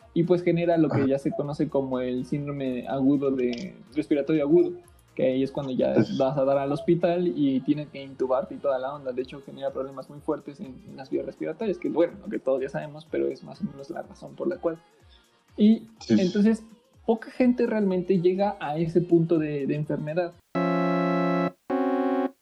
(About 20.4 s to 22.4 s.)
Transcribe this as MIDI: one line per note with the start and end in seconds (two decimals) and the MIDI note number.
20.55 21.48 53
20.55 21.48 61
20.55 21.48 76
21.70 22.26 60
21.70 22.26 61
21.70 22.26 66